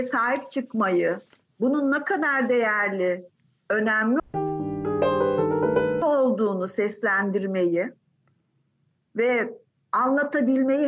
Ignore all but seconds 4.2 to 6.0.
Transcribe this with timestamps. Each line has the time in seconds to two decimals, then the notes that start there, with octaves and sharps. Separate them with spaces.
4.34 D#3 G4
4.59 G2
4.85 G2 G#4
5.02 C5
5.11 G3
5.20 B4
5.37 D#3 A4
5.50 A#4
5.62 A3 B4
5.76 B4